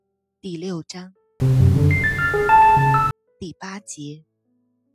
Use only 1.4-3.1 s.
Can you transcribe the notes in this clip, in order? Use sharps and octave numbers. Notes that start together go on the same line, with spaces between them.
C3
F#2
D3
C7
A6
F6
G#4
A5
A5
C#3
E6